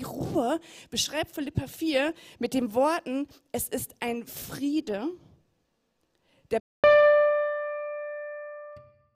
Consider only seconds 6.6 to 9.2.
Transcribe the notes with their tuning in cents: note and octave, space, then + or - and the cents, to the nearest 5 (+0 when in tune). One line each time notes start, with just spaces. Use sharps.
D5 +10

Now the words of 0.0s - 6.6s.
Ruhe beschreibt Philippa 4 mit den Worten, es ist ein Friede, der